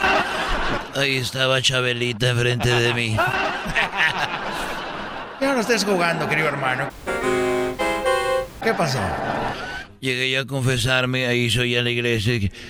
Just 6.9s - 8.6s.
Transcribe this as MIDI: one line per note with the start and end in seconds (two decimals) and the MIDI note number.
7.06 7.17 54
7.06 7.17 58
7.06 7.17 60
7.06 7.17 62
7.06 7.17 67
7.06 7.17 77
7.22 7.69 48
7.22 7.69 56
7.22 7.69 66
7.80 7.99 55
7.80 7.99 56
7.80 7.99 64
7.80 7.99 72
8.05 8.39 66
8.05 8.39 67
8.05 8.39 71
8.05 8.39 72